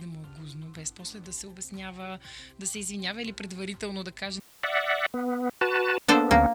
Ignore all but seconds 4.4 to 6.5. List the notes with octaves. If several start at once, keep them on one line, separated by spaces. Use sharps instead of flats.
D5 E5 F#5
B3
F#4 B4 A5
A#3 B3 D4 A4 C5
D2 A#3 B3 C#4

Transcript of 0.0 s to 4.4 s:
да му е гузно, без после да се обяснява, да се извинява или предварително да каже